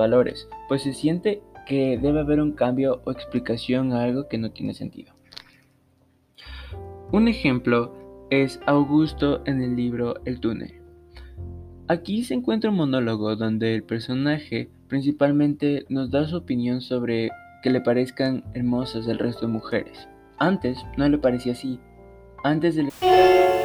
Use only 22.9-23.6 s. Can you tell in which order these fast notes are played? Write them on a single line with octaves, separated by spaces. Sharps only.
F#4 F4 A4 C#5 F5